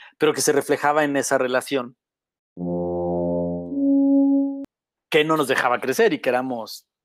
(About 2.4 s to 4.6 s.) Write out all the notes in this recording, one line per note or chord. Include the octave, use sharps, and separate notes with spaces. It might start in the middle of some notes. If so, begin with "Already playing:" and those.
F2
C#4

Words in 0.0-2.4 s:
pero que se reflejaba en esa relación